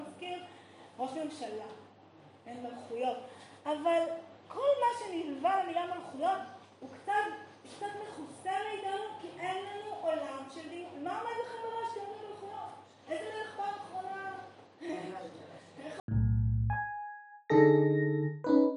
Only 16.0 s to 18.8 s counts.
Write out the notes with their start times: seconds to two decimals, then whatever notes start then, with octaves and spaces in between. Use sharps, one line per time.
16.08 B1 A2
16.70 G#5
17.50 D3 D#4 G#4 A4 A#6
18.44 C#4 D#4 B4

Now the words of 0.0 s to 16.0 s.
מזכיר ראש ממשלה, אין מלכויות. אבל כל מה שנלווה למילה מלכויות הוא קצת, קצת מכוסה מאיתנו, כי אין לנו עולם של דין. מה עומד לכם בראש? איזה מלך פעם אחרונה? איך